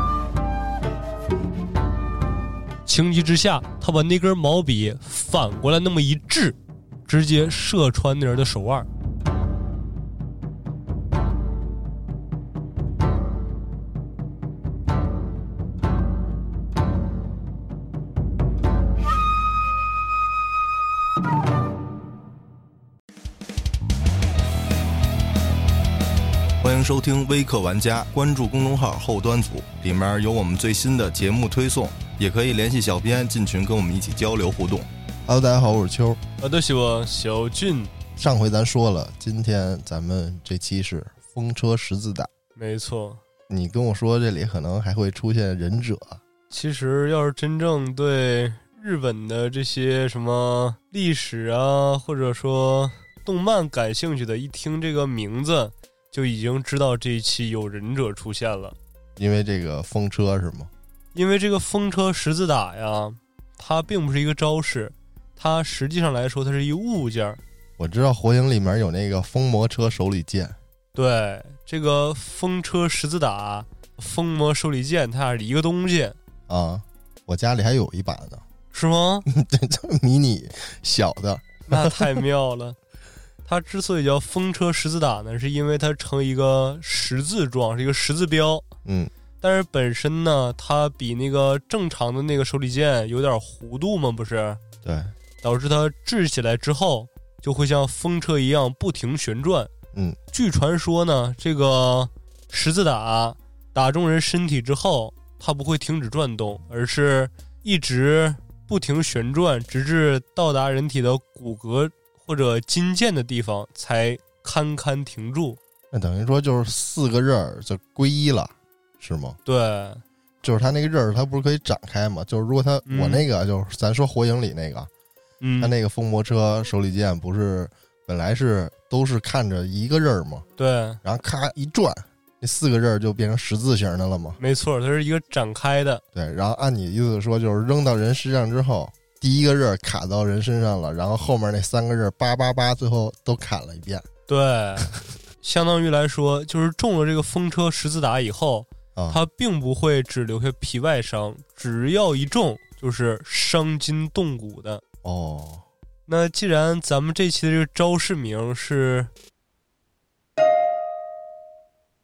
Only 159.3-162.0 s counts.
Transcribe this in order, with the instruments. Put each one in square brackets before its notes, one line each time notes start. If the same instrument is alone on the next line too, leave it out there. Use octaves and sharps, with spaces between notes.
[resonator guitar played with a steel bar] D#5 F5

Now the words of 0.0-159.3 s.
情急之下，他把那根毛笔反过来那么一掷，直接射穿那人的手腕。收听微客玩家，关注公众号后端组，里面有我们最新的节目推送，也可以联系小编进群跟我们一起交流互动。Hello，大家好，我是秋。啊都是我小俊。上回咱说了，今天咱们这期是风车十字打，没错。你跟我说这里可能还会出现忍者。其实要是真正对日本的这些什么历史啊，或者说动漫感兴趣的，一听这个名字。就已经知道这一期有忍者出现了，因为这个风车是吗？因为这个风车十字打呀，它并不是一个招式，它实际上来说它是一物件。我知道火影里面有那个风魔车手里剑，对，这个风车十字打、风魔手里剑，它俩是一个东西啊。我家里还有一把呢，是吗？这迷你小的，那太妙了。它之所以叫风车十字打呢，是因为它呈一个十字状，是一个十字标。嗯，但是本身呢，它比那个正常的那个手里剑有点弧度嘛，不是？对，导致它掷起来之后就会像风车一样不停旋转。嗯，据传说呢，这个十字打打中人身体之后，它不会停止转动，而是一直不停旋转，直至到达人体的骨骼。或者金剑的地方才堪堪停住，那等于说就是四个刃儿就归一了，是吗？对，就是它那个刃儿，它不是可以展开吗？就是如果它我那个就是咱说火影里那个，嗯，它那个风魔车手里剑不是本来是都是看着一个刃儿吗？对，然后咔一转，那四个刃儿就变成十字形的了吗？没错，它是一个展开的。对，然后按你意思说，就是扔到人身上之后。第一个刃卡到人身上了，然后后面那三个刃叭叭叭，最后都砍了一遍。对，相当于来说，就是中了这个风车十字打以后，它并不会只留下皮外伤，只要一中就是伤筋动骨的。哦，那既然咱们这期的这个招式名是